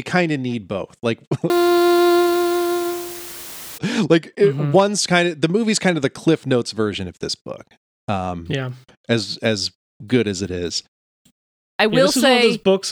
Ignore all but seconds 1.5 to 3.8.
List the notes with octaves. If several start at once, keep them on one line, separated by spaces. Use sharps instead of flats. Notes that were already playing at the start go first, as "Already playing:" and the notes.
Already playing: F4